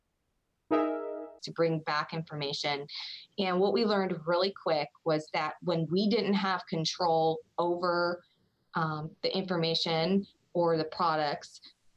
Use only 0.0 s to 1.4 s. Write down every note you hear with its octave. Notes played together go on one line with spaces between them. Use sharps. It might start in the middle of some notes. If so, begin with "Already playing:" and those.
D#4 G#4 A#4 E5